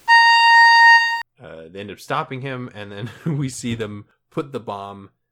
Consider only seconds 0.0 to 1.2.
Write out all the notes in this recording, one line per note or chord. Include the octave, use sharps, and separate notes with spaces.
A#5